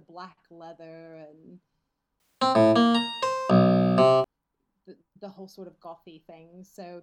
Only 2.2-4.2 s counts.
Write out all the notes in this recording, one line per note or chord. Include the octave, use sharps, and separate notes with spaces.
C4
A2
A#3
A#5
C5
B1
C3